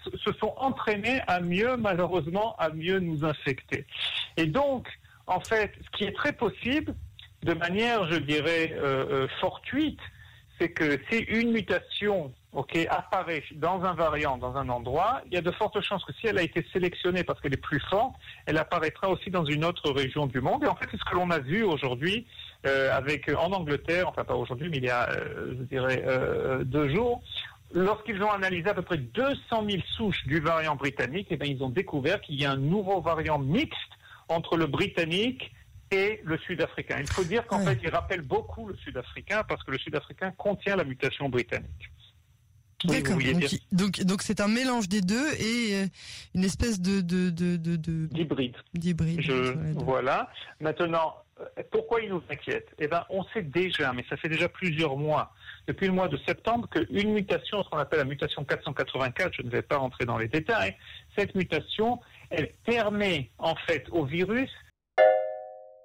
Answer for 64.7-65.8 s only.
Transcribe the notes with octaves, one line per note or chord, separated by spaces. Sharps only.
C5 D#5 F#5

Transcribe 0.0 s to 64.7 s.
se sont entraînés à mieux, malheureusement, à mieux nous infecter. Et donc, en fait, ce qui est très possible, de manière, je dirais, euh, euh, fortuite, c'est que si une mutation ok, apparaît dans un variant, dans un endroit, il y a de fortes chances que si elle a été sélectionnée parce qu'elle est plus forte, elle apparaîtra aussi dans une autre région du monde. Et en fait, c'est ce que l'on a vu aujourd'hui euh, avec en Angleterre, enfin pas aujourd'hui, mais il y a, euh, je dirais, euh, deux jours. Lorsqu'ils ont analysé à peu près 200 000 souches du variant britannique, eh bien, ils ont découvert qu'il y a un nouveau variant mixte entre le britannique et le sud-africain. Il faut dire qu'en fait, il rappelle beaucoup le sud-africain parce que le sud-africain contient la mutation britannique. D'accord. Donc, donc, c'est un mélange des deux et euh, une espèce de de de d'hybride. D'hybride. Voilà. Maintenant, euh, pourquoi il nous inquiète? Eh ben, on sait déjà, mais ça fait déjà plusieurs mois, depuis le mois de septembre, qu'une mutation, ce qu'on appelle la mutation 484, je ne vais pas rentrer dans les détails, cette mutation, elle permet en fait au virus